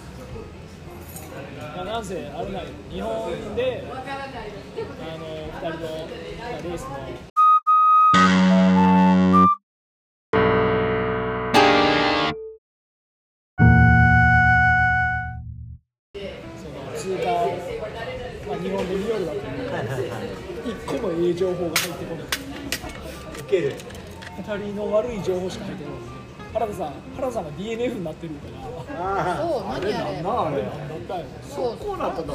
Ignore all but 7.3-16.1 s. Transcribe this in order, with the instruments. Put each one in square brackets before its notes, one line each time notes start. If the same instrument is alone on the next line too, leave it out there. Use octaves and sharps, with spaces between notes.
[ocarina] D#6
D#6
[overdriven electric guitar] F#2
[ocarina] E5
A5
D6
[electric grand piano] B1 G2 [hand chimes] A4
[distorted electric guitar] D#3 A#3 [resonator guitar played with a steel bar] D4 G4 G#4
[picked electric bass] D1 E2 A#2 [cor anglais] F#5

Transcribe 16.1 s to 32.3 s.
その通過を、まあ、日本で見よるわけではいはいはい。一個もええ情報が入ってこない。受ける。2人の悪い情報しか入ってこない 原田さん原田さんが DNF になってるから。あそう何あれ？あれなんだったんやそうこうなった。